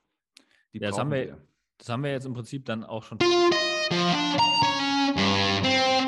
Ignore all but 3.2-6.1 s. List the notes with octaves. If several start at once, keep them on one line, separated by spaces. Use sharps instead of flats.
F4
D#5
F3
D4
A#5
C#4
G2
C4